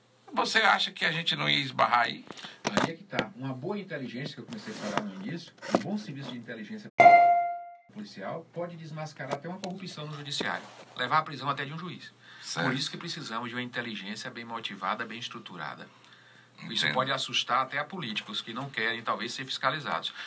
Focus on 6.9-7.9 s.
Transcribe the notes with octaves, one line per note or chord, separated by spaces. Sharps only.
F5